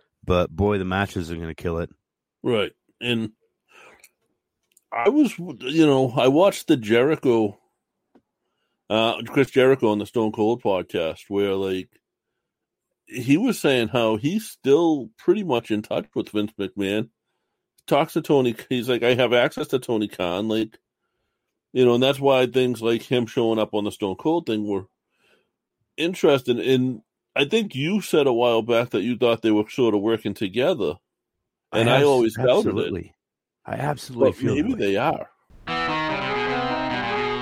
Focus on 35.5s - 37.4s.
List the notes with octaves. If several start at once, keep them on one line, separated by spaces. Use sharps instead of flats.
E3 B3
D#3 D#4
C#3 G3
C3
G#4
B2
C3 B3
D#4
B2 G3
A#2
G#4
B2